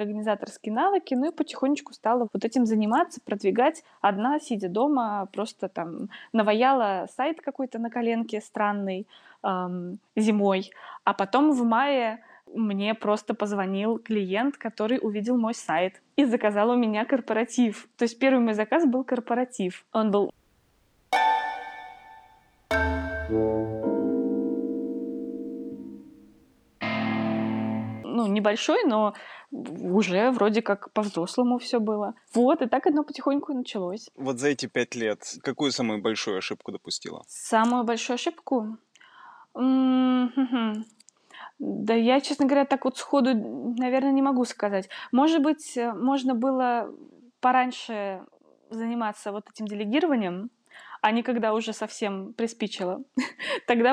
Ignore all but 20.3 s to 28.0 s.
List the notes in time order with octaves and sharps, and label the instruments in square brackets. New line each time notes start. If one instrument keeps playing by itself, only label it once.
[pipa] F#5 G5 A5
[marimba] D#2 G6 [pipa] A4
[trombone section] A2
[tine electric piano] G#3 C4 C#4 D#4 E4 A#4
[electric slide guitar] A2 C4 E4 D#5 F5